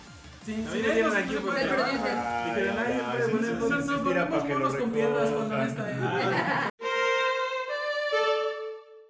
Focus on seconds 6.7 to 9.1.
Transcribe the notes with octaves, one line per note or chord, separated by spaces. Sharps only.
A#4 C5
D5
A4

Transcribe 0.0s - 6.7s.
Sí, A mí sí, me dieron sí, aquí cosas, sí, no, que lo monos con piernas cuando está en- Ah.